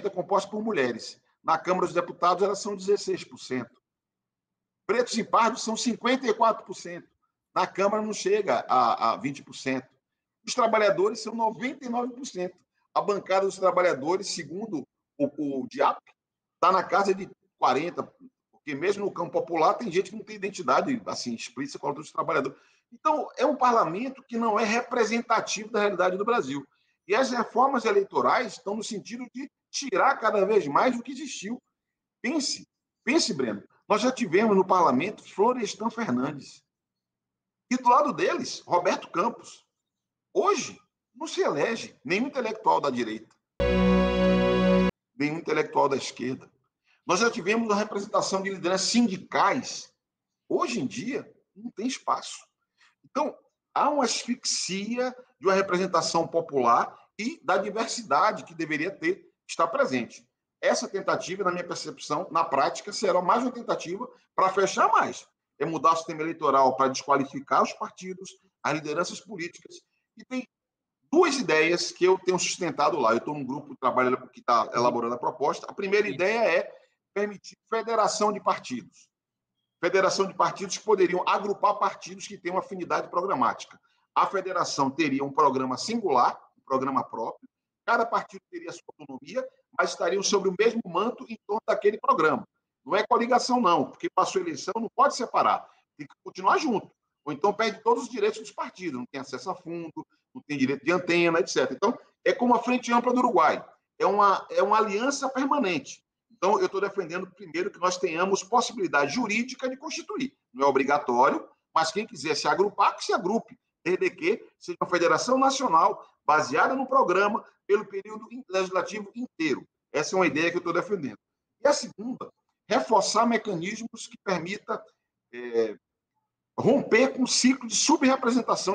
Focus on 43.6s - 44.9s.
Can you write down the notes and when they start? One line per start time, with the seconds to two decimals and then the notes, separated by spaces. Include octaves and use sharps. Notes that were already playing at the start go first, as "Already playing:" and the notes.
Already playing: B1 F#3 B4 C#5
43.83 B1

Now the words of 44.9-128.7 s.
nenhum intelectual da esquerda. Nós já tivemos a representação de lideranças sindicais. Hoje em dia, não tem espaço. Então, há uma asfixia de uma representação popular e da diversidade que deveria ter, estar presente. Essa tentativa, na minha percepção, na prática, será mais uma tentativa para fechar mais. É mudar o sistema eleitoral para desqualificar os partidos, as lideranças políticas. E tem duas ideias que eu tenho sustentado lá. Eu estou num grupo que trabalha, que está elaborando a proposta. A primeira ideia é permitir federação de partidos. Federação de partidos que poderiam agrupar partidos que têm uma afinidade programática. A federação teria um programa singular, um programa próprio, cada partido teria sua autonomia, estariam sobre o mesmo manto em torno daquele programa. Não é coligação, não, porque passou a eleição, não pode separar, tem que continuar junto. Ou então perde todos os direitos dos partidos, não tem acesso a fundo, não tem direito de antena, etc. Então, é como a Frente Ampla do Uruguai. É uma, é uma aliança permanente. Então, eu estou defendendo, primeiro, que nós tenhamos possibilidade jurídica de constituir. Não é obrigatório, mas quem quiser se agrupar, que se agrupe, que seja uma federação nacional baseada no programa pelo período legislativo inteiro. Essa é uma ideia que eu estou defendendo. E a segunda, reforçar mecanismos que permita é, romper com o ciclo de subrepresentação